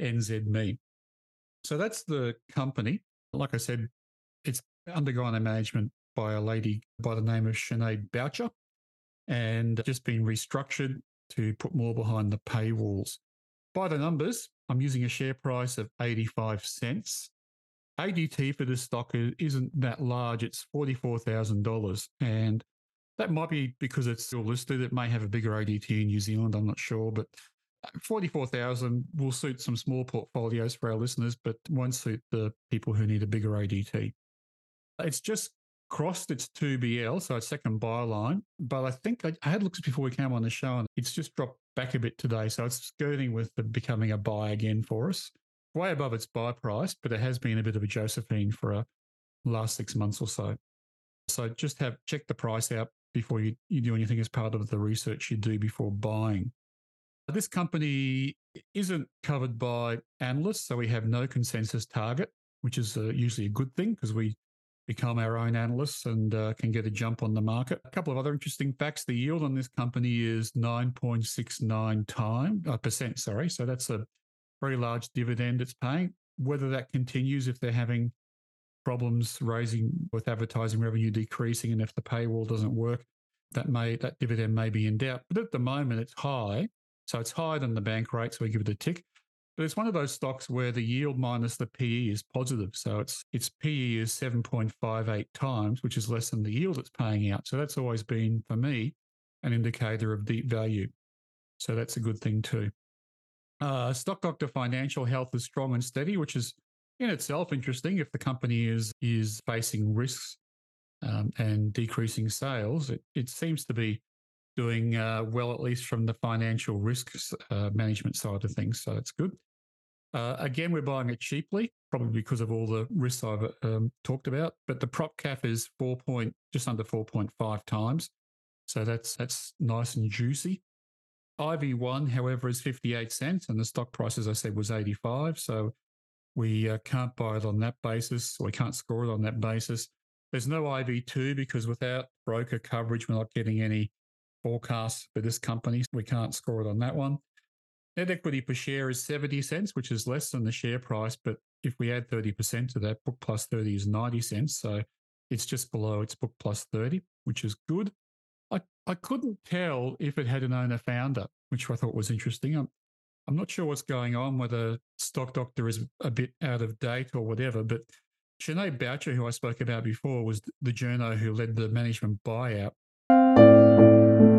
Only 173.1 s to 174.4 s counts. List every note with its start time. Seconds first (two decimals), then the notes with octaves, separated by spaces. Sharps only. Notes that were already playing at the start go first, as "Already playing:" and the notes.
Already playing: C4 F5
173.36 A2 D5
173.78 A2 D5
174.20 A3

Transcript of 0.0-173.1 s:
NZME. So that's the company. Like I said, it's undergone a management by a lady by the name of Sinead Boucher and just been restructured to put more behind the paywalls. By the numbers, I'm using a share price of 85 cents. ADT for this stock isn't that large. It's $44,000. And that might be because it's still listed. It may have a bigger ADT in New Zealand. I'm not sure. But uh, 44,000 will suit some small portfolios for our listeners, but won't suit the people who need a bigger ADT. It's just crossed its 2BL, so its second buy line. But I think I, I had looks before we came on the show and it's just dropped back a bit today. So it's skirting with the becoming a buy again for us. Way above its buy price, but it has been a bit of a Josephine for a last six months or so. So just have check the price out before you, you do anything as part of the research you do before buying. This company isn't covered by analysts, so we have no consensus target, which is uh, usually a good thing because we become our own analysts and uh, can get a jump on the market. A couple of other interesting facts: the yield on this company is nine point six nine time uh, percent. Sorry, so that's a very large dividend it's paying. Whether that continues if they're having problems raising with advertising revenue decreasing and if the paywall doesn't work, that may that dividend may be in doubt. But at the moment, it's high, so it's higher than the bank rate, so we give it a tick. But it's one of those stocks where the yield minus the PE is positive. So its its PE is 7.58 times, which is less than the yield it's paying out. So that's always been, for me, an indicator of deep value. So that's a good thing too. Uh, Stock Doctor Financial Health is strong and steady, which is in itself interesting. If the company is is facing risks um, and decreasing sales, it, it seems to be doing uh, well, at least from the financial risks uh, management side of things. So that's good. Uh, again, we're buying it cheaply, probably because of all the risks I've um, talked about. But the prop cap is four point, just under four point five times, so that's that's nice and juicy. IV one, however, is fifty eight cents, and the stock price, as I said, was eighty five. So we uh, can't buy it on that basis. We can't score it on that basis. There's no IV two because without broker coverage, we're not getting any forecasts for this company. We can't score it on that one. Net equity per share is 70 cents, which is less than the share price. But if we add 30% to that, book plus 30 is 90 cents. So it's just below its book plus 30, which is good. I, I couldn't tell if it had an owner founder, which I thought was interesting. I'm, I'm not sure what's going on, whether Stock Doctor is a bit out of date or whatever, but Sinead Boucher, who I spoke about before, was the journo who led the management buyout.